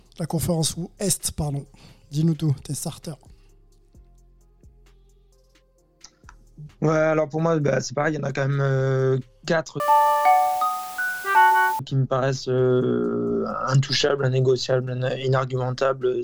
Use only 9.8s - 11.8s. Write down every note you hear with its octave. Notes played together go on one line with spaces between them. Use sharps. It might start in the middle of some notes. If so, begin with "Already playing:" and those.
Already playing: D5
A5
F#5
D#6
F#6
G4
F#4 A5
F#4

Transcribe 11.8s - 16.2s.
qui me paraissent euh, intouchables, innégociables, in- inargumentables.